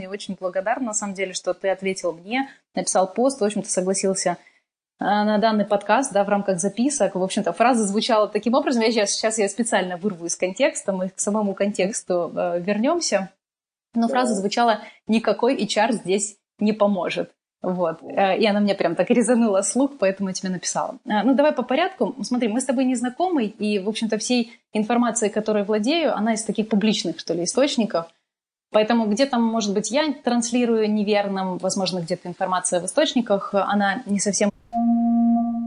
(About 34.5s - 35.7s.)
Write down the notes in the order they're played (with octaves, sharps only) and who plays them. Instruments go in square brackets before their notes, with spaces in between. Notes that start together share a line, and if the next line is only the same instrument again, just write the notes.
[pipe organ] A#3